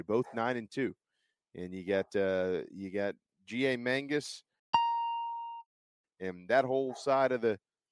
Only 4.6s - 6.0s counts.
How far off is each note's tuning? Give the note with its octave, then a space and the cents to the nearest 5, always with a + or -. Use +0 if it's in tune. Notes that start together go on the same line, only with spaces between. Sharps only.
A#5 +0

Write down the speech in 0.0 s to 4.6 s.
they're both nine and two, and you got uh, you got G.A. Mangus